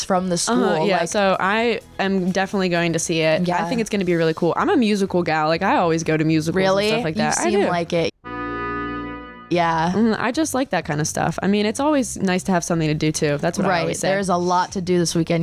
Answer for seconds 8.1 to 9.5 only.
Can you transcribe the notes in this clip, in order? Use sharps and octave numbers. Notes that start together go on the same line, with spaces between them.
A#1 B3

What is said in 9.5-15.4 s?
Yeah. Mm, I just like that kind of stuff. I mean, it's always nice to have something to do too. That's what I always say. There's a lot to do this weekend.